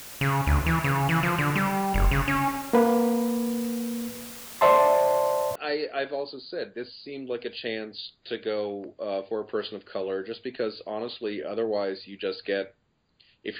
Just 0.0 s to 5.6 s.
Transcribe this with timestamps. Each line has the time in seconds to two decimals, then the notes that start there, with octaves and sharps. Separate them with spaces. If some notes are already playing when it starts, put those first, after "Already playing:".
0.21 C#3
0.47 D2
0.66 E3
0.84 C#3
1.09 E3
1.23 F3
1.38 D3
1.55 G3
1.94 F#1
2.11 C#3
2.28 C#4
2.73 A#3 B4
4.61 C5 D5 E5 A5 C6